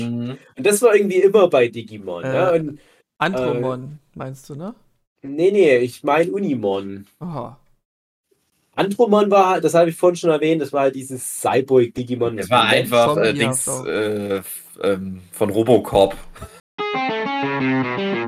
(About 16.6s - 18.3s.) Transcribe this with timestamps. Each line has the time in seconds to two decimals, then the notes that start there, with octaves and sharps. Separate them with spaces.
16.79 G#4
16.94 C4
17.09 A3
17.26 C#4
17.43 C#3
17.61 C3
17.83 B2
17.97 G3
18.13 A#2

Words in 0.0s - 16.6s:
Mhm. Und das war irgendwie immer bei Digimon. Äh. ja? Und, Andromon, meinst du, ne? nee, nee, ich meine Unimon. Aha. Andromon war halt, das habe ich vorhin schon erwähnt, das war halt dieses Cyborg-Digimon. Das war einfach äh, Dings äh, ähm, von Robocop.